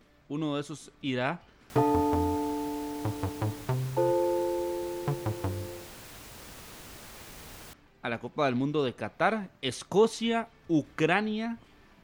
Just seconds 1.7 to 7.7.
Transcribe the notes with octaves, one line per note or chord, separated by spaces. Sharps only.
C3 D4 A4 F5 A5
F2
F2
A2
G2
A2
C3
F4 A4 C5 A5
D3
A2
G2